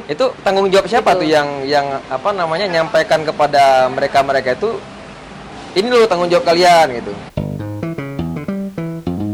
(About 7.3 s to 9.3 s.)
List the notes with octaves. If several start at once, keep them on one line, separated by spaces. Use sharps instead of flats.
G1
G#2
E3
C#3
E2
D3
G3
E3
F2
G#2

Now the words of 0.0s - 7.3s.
Itu tanggung jawab siapa Gitu. tuh yang yang apa namanya nyampaikan kepada mereka-mereka itu ini loh tanggung jawab kalian gitu.